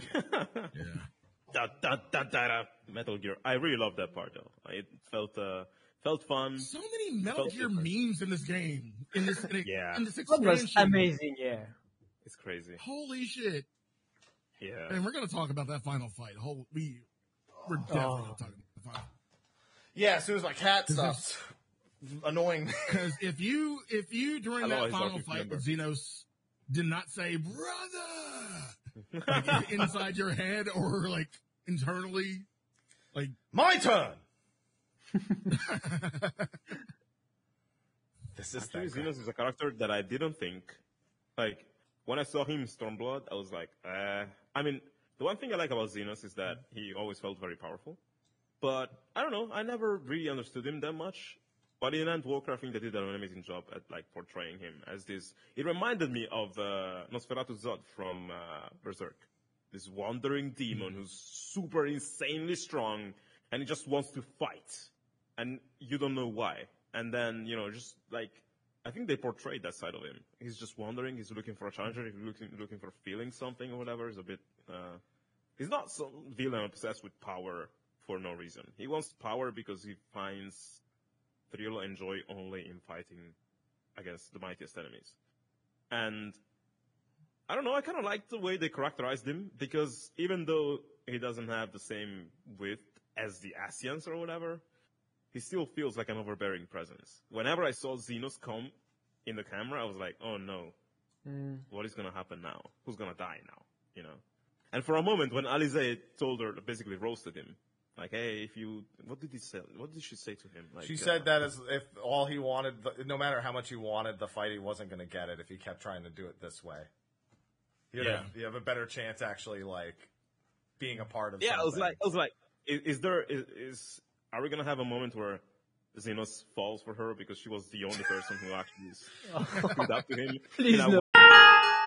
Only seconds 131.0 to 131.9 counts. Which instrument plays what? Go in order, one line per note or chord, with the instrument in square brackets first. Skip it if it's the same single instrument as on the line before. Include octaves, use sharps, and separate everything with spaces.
[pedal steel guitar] A#4 [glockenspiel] A5
[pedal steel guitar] G#4 [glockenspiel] D6 F#6 A#6
[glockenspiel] A5
D6 F#6 A#6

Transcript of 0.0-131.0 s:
yeah. Da, da, da, da, da. Metal Gear. I really love that part though. It felt uh felt fun. So many Metal Gear different. memes in this game. In this in, Yeah. in this that was expansion. amazing, yeah. It's crazy. Holy shit. Yeah. And we're gonna talk about that final fight. Whole we we're definitely Oh. gonna talk about the final Yeah, as soon as my cat stops annoying me. Because if you if you during I know that final fight remember. with Zenos did not say brother like inside your head or like internally, like My turn! this is Actually. Zenos is a character that I didn't think, like, when I saw him in Stormblood, I was like, uh, I mean, the one thing I like about Zenos is that he always felt very powerful. But, I don't know, I never really understood him that much. But in Endwalker, I think they did an amazing job at, like, portraying him as this, it reminded me of, uh, Nosferatu Zod from, uh, Berserk. This wandering demon who's super insanely strong, and he just wants to fight and you don't know why. And then, you know, just like, I think they portrayed that side of him. He's just wandering, he's looking for a challenger, he's looking, looking for feeling something or whatever. He's a bit, uh, he's not some villain obsessed with power for no reason. He wants power because he finds thrill and joy only in fighting against the mightiest enemies. And I don't know, I kind of like the way they characterized him because even though he doesn't have the same width as the Ascians or whatever, he still feels like an overbearing presence. Whenever I saw Zenos come in the camera, I was like, oh no, mm. what is gonna happen now? Who's gonna die now? You know? And for a moment, when Alisaie told her, basically roasted him, like, hey, if you, what did he say? What did she say to him? Like, She uh, said that as if all he wanted, the- no matter how much he wanted the fight, he wasn't going to get it if he kept trying to do it this way. You, Yeah. have, you have a better chance actually, like, being a part of Yeah, I was like, I was like, is, is there, is, is, are we gonna have a moment where Zenos falls for her because she was the only person who actually stood up to him Please in a no.